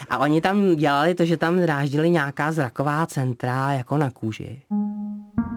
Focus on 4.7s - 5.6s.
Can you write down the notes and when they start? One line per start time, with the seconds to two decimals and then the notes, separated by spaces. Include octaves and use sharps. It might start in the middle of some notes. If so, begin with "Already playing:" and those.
Already playing: G#3
5.38 A#3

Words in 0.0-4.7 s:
A oni tam dělali to, že tam dráždili nějaká zraková centra jako na kůži.